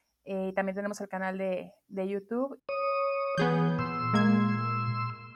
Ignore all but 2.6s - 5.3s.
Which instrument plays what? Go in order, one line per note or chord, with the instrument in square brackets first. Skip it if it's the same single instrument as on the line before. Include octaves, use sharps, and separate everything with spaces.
[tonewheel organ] C#5 D#6
[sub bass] E3 [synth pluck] B3 G#4 G6
[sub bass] A#2 [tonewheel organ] C6 E6
[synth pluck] G#3 A#3 G#6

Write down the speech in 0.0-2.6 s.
Eh, también tenemos el canal de, de, YouTube.